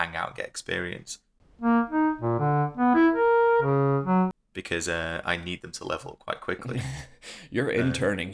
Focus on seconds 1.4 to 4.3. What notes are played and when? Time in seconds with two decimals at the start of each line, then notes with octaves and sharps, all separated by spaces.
1.61 A#3
1.90 D#4
2.21 A#2
2.39 D3
2.77 B3
2.95 E4
3.13 A#4
3.62 C#3
4.04 F#3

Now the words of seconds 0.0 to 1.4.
hang out and get experience